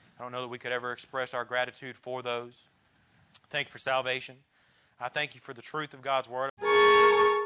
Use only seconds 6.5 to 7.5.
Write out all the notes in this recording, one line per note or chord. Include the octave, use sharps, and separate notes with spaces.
G#4 A#4 A5 C#6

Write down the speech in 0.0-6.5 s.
I don't know that we could ever express our gratitude for those. Thank you for salvation. I thank you for the truth of God's word.